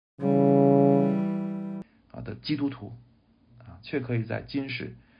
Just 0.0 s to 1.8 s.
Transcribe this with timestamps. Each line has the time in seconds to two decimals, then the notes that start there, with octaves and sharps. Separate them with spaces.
0.21 C#3 E3 G3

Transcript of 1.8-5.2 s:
啊的基督徒啊，却可以在今世